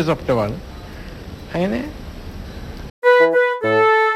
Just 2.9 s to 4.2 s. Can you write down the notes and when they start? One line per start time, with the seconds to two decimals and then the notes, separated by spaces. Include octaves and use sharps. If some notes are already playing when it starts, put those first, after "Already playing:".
3.04 B4
3.19 E3
3.34 B4
3.62 A2 A4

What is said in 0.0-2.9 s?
സ്വപ്നമാണ്. അങ്ങനെ